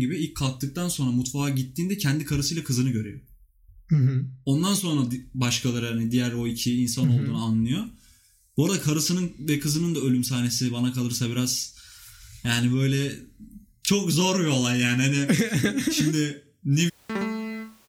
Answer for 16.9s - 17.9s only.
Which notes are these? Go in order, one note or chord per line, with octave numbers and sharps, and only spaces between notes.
A3
G3
A3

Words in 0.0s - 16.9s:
gibi. İlk kalktıktan sonra mutfağa gittiğinde kendi karısıyla kızını görüyor. Hı hı. Ondan sonra başkaları hani diğer o iki insan hı hı. olduğunu anlıyor. Bu arada karısının ve kızının da ölüm sahnesi bana kalırsa biraz yani böyle çok zor bir olay yani. Hani şimdi New